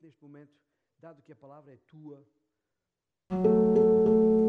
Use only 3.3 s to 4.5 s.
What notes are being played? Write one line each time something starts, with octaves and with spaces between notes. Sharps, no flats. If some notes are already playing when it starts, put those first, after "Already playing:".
Already playing: F#3
A3
A3
A3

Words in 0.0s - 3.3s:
neste momento, dado que a palavra é tua,